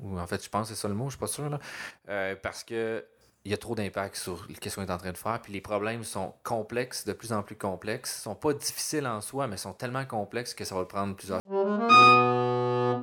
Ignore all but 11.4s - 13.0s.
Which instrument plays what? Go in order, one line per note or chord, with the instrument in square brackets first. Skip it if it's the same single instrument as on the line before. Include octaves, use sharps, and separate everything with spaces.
[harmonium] G3
G#3
A#3
[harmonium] B2 B3 [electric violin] D#6